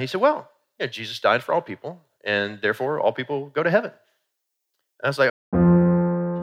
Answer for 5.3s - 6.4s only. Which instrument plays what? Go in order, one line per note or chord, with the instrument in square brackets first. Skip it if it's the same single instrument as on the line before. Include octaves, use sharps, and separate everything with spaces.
[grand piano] F2 F3